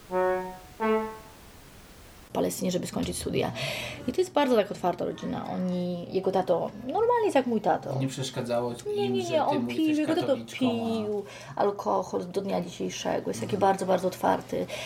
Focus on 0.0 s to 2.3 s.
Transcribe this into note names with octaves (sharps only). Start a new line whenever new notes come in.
F#3
A3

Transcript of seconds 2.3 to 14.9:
Palestynie, żeby skończyć studia. I to jest bardzo tak otwarta rodzina. Oni, jego tato, normalnie jest jak mój tato. Nie przeszkadzało im, Nie, nie, nie, on pił, jego tato pił alkohol do dnia dzisiejszego. Jest taki bardzo, bardzo otwarty.